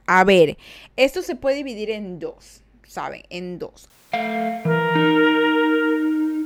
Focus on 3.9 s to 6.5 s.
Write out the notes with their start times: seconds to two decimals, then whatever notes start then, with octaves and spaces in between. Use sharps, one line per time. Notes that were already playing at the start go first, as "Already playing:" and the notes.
4.13 A3 F5
4.65 E3 A#4
4.95 D#4